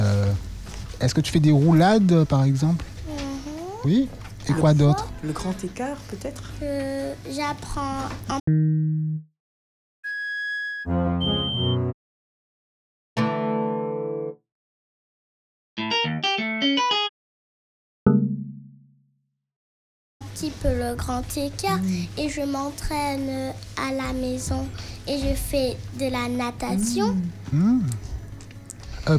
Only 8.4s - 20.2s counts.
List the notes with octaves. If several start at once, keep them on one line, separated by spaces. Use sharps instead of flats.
D#3
G#6
F2 F3
C#2 G#3 G7
F#2 B2
D3 E3 A3
A2
A#4
D#2
G4
A3
C#4
B4
G#4
C#3 G3 G#3 A#3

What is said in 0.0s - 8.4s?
euh. Est-ce que tu fais des roulades, par exemple? Oui Et quoi d'autre? Le grand écart peut-être? Euh, J'apprends un